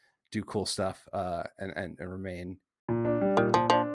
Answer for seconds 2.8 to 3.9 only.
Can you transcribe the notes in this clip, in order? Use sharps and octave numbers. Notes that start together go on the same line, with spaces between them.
A#2
D4
G3
A#2 D#3
A#2 F3
F3 D4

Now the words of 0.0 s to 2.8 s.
do cool stuff uh, and, and and remain